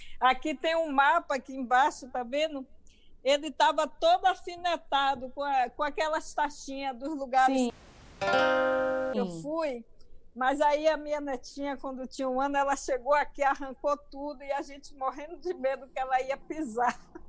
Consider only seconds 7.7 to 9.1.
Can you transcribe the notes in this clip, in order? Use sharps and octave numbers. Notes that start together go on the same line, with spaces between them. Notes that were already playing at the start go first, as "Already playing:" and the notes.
G3
F4
C4
D#4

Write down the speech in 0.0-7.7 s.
Aqui tem um mapa aqui embaixo, tá vendo? Ele estava todo afinetado com, a, com aquelas taxinhas dos lugares Sim.